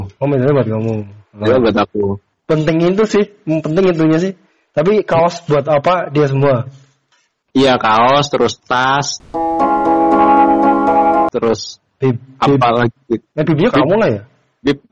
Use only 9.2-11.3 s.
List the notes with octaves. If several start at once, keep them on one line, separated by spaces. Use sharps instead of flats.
E3
G#3 C#4 F4
E3
G#3 C#4 F4
E3
G#3 C#4 F4
E3
F4